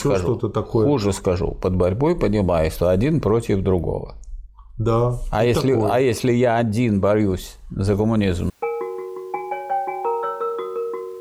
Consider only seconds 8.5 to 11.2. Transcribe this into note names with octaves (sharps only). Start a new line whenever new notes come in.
A#4 G#5
F#4
F#4
F#4
F#4 G#5
C#5 G#5
C#5 G5
F#4 G#5
A#4 A#5
C#5 E6
A#4 E6
F#4 D#6
A#4
F#4